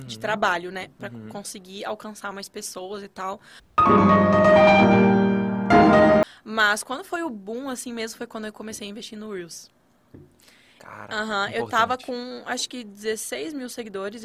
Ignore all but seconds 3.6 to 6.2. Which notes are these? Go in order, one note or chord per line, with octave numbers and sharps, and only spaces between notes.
D#6
G2 F3 G#3 C#6
C#6
D#5
D#5
D#5
G5
G5
C2 A#2 G3 A#3
F1 D#2 D#3 G#3 F5
D#5